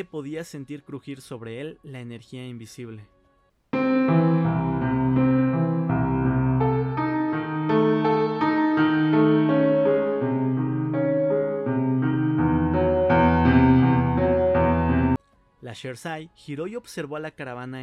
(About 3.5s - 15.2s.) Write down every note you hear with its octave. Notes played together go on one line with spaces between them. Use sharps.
C4
E3
C2
C3
C4
E3
C2
C3
A4
D#4
D#3
A3
A4
D#4
D#3
A3
C#4
G#3
C3
D#3
C#4
G#3
C3
D#3
E2
F#3
E2
C3
E2
F#3
E2
C3